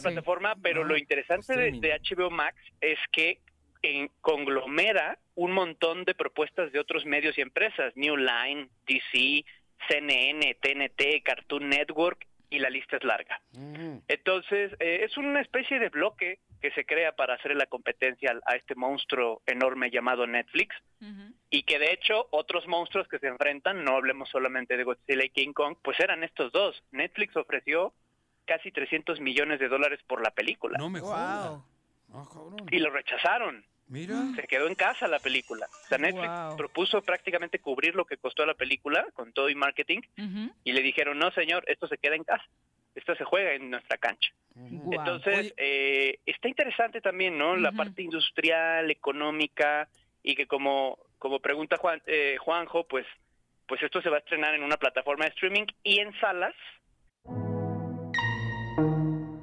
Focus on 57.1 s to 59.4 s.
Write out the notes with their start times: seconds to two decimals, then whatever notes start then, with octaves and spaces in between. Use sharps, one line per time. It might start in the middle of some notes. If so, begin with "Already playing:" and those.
57.28 G#2 E3 B3
58.14 A1 A#2 A#5 A#6
58.78 D#3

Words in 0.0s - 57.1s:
plataforma, pero lo interesante de, de HBO Max es que en- conglomera un montón de propuestas de otros medios y empresas, New Line, DC, CNN, TNT, Cartoon Network, y la lista es larga. Entonces, eh, es una especie de bloque que se crea para hacer la competencia al- a este monstruo enorme llamado Netflix y que de hecho otros monstruos que se enfrentan, no hablemos solamente de Godzilla y King Kong, pues eran estos dos. Netflix ofreció casi 300 millones de dólares por la película. No me jodas. Ah, Y lo rechazaron. Mira. Se quedó en casa la película. O sea, Netflix Wow. propuso prácticamente cubrir lo que costó la película con todo y marketing y le dijeron, no señor, esto se queda en casa. Esto se juega en nuestra cancha. Entonces, eh, está interesante también, ¿no? La parte industrial, económica, y que como, como pregunta Juan, eh, Juanjo, pues, pues esto se va a estrenar en una plataforma de streaming y en salas